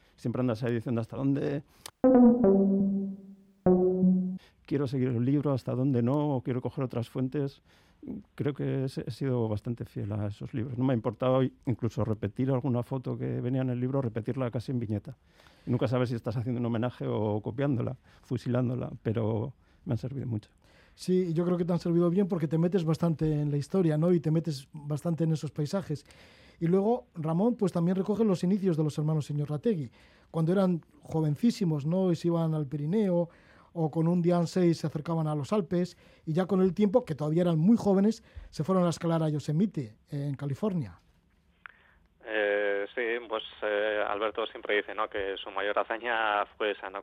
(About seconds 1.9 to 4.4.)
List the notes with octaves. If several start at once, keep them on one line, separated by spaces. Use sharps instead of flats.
C4
B3
A#3
G3
F#3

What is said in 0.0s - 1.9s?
Siempre andas ahí diciendo hasta dónde